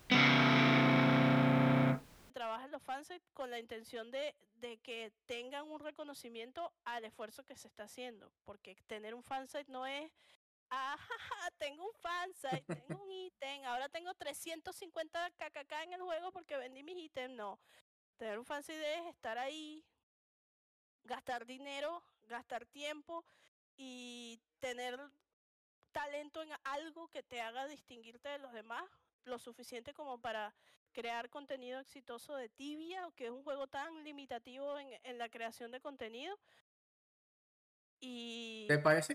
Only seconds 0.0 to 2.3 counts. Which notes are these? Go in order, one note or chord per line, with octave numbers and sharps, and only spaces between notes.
C#3 B3